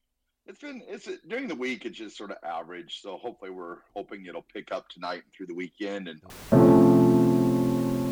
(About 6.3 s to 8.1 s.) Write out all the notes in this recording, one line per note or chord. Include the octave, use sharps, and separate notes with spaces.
C3 F3 A3 C#4